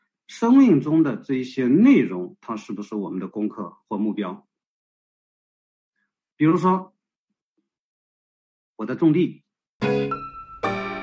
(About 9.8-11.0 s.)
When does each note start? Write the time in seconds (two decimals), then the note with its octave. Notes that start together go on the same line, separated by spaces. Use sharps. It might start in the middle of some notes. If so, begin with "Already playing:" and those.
9.82 C#3 G#3 B3 G#4 B4 D#7
10.11 E6
10.63 A#1 G3 G5 D6 A6